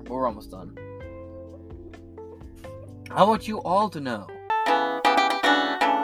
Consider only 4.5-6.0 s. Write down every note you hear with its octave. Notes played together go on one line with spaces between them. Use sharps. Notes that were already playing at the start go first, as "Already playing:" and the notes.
Already playing: A4
C#3 E3 B3
C#3 E3 B3 G4
G4
G4
C#3 E3 A3 D4 F#4
C#3 E3 A3 D4